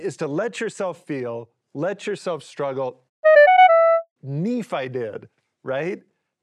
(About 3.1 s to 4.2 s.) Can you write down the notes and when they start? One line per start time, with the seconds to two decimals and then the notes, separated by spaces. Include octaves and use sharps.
3.25 D#5
3.36 D5
3.47 F#5
3.58 F#5
3.69 E5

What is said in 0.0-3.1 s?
Is to let yourself feel, let yourself struggle.